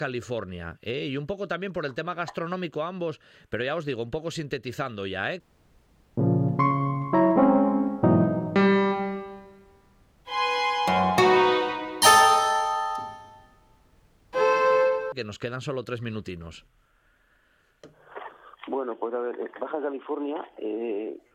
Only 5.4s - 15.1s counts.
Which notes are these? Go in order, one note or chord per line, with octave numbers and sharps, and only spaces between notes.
A#2 C#3 F3
C#3 C6 C#6
F#3 E4 C#5 A#5
G#3 C4 C#4
G#2 B2 E3 F#3 D#4
G3
B4 G#5 C6
F#2
D#4 F#4 B4
A4 D#5 G5 A#5 C6
A4 C5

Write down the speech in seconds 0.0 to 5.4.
California, ¿eh? y un poco también por el tema gastronómico ambos, pero ya os digo, un poco sintetizando ya, ¿eh?